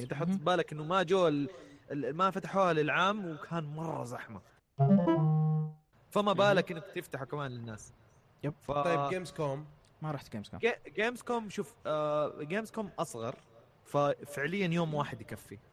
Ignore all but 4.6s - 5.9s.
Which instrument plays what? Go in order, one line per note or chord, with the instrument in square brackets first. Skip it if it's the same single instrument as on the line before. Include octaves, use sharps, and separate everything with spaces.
[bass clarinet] C#3
G3
F3
E4
D#3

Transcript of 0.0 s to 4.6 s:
أنت حط في بالك إنه ما جو ال- ال- ما فتحوها للعام وكان مرة زحمة.